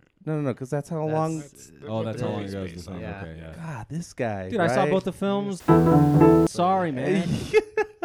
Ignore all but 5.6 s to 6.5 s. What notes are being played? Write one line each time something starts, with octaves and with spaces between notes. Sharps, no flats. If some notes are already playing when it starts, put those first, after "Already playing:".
E2 E4 A4
B3 E4
D3
E2
E4 A4